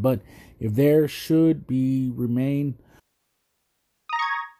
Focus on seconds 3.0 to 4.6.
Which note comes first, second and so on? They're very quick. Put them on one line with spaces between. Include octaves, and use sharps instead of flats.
D#6 A#5 A#6 C#6 G#6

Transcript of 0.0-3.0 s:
But if there should be remain